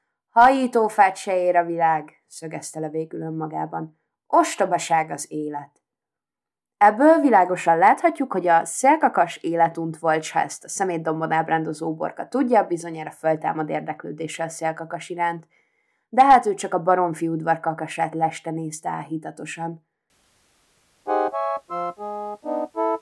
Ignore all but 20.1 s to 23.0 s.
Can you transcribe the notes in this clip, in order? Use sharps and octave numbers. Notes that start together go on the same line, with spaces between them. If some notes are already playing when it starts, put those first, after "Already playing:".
D#4 G4 G#4 C5 F#5 G#5
C#5 E5 G#5
F3 F4 C6 E6
G#3 G#4
B3 D4 D#4
E4 A4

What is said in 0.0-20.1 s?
Hajítófát se ér a világ, szögezte le végül önmagában. Ostobaság az élet. Ebből világosan láthatjuk, hogy a szélkakas életunt volt, s ha ezt a szemétdombon ábrándozó borka tudja, bizonyára föltámad érdeklődéssel szélkakas iránt, de hát ő csak a baromfi udvar kakasát leste nézte áhítatosan.